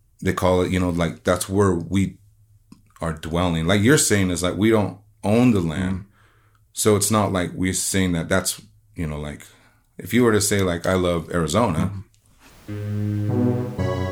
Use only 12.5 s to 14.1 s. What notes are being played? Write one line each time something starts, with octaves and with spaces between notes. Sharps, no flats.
G#2
B2
F#2 C#5 B5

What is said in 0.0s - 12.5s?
they call it you know like that's where we are dwelling like you're saying is like we don't own the land so it's not like we're saying that that's you know like if you were to say like i love arizona